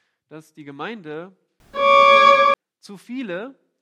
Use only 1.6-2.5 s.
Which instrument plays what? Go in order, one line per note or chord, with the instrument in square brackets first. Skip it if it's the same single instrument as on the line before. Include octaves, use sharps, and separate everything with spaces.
[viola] C#5 D6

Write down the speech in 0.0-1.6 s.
dass die Gemeinde